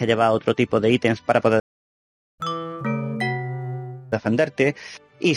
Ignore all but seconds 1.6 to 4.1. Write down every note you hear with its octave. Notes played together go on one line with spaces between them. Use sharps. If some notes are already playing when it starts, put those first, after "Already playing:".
E3 D6 E6
C#3 A3 A#4 D7
C3 F#4 F#5 B6